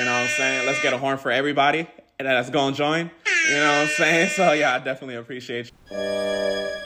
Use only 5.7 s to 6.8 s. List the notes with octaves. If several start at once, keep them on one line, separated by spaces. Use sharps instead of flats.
G2 D5 D#5 G#6